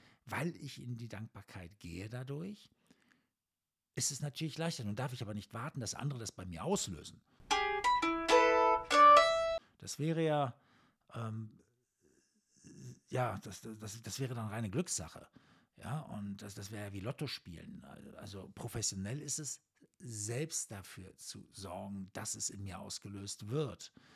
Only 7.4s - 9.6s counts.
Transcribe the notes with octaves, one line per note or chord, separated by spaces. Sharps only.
G4 G#4
B5
E4
E4 F#4 A4 B4
D4 C#5 D5
E5